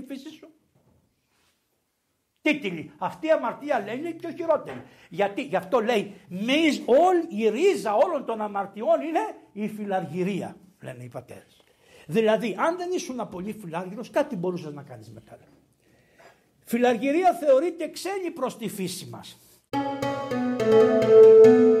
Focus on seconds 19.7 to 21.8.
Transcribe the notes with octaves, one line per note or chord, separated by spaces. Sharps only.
C#4
C#4
B3
A3
C#4
B3
A3
A3
B3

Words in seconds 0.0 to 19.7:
φύση σου. Τίτλοι. Αυτή η αμαρτία λέει είναι πιο χειρότερη. Γιατί γι' αυτό λέει μης, όλη, η ρίζα όλων των αμαρτιών είναι η φιλαργυρία λένε οι πατέρες. Δηλαδή αν δεν ήσουν πολύ φιλάργυρος κάτι μπορούσες να κάνεις μετά. Φιλαργυρία θεωρείται ξένη προς τη φύση μας